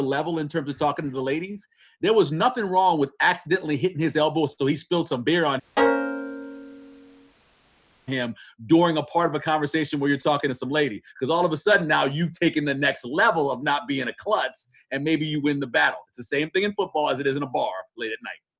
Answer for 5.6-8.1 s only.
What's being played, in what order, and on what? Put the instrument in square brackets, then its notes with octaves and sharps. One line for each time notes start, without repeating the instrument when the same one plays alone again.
[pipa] A#3 C#4 A#4 C5